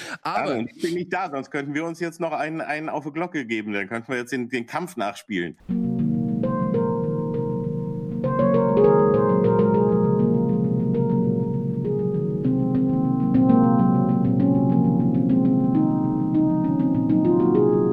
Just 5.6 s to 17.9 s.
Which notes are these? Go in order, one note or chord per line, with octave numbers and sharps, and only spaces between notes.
F#3 A#3
C3
D#3 F#3 A#3
A#2
G#3
C#3 C5
F3 G#3
A#2 A#4
G#3
D#3
A#3
C3 A#4
F#3 A#3
D#3
F#3 A#3
A#2
F#3 A#3
C#3 C5
F#3 A#3 C#5
C#3 A#4
G#3
G#4
D#3 A#4
G#3
A#2 C5
F#3 A#3
A#2 A#4
G#3 A#4
C3 G#4
F3 G#3
C#3
F3 A#3
C#3
F3 G#3
C3
F#3 A#3
C#3 A#4
F#3 A#3
A#2
F#3 A#3
C#3
F3 A#3
D#3 G#4
F#3 A#3
D#3
G#3
C3 C4
F3 G#3
C3 C4
D#3 A#3
C3
F#3 A#3
A#2 C4
G#3 A#3
C3
F#3 A#3
C#3
F#3 A#3
A#2 C4
F#3 A#3 C#4
C3
F3 A#3
D#3
A#3
A#2 C4
G#3 C4
C3 C4
D#3 A#3
D#3 D#4
A#3
C#3
F3 G#3
C#3 D#4
F3 G#3
D#3 C#4
A#3 C4
A#2 C4
F#3 A#3 D#4
D#3 F4
F#3 A#3 F#4
C3 G#4
F#3 A#3